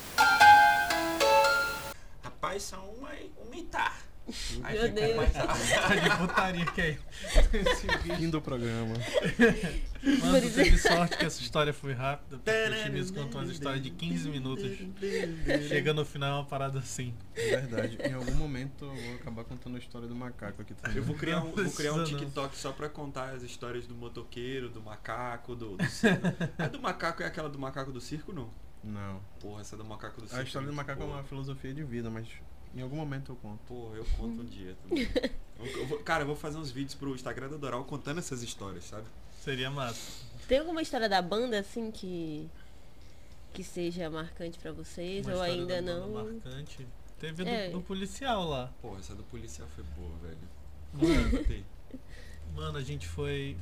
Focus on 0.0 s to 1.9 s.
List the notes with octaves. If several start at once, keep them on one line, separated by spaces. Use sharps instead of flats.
G5 A5 F6
F5 G#5 F#6 G6
E4
A4 C#5
F6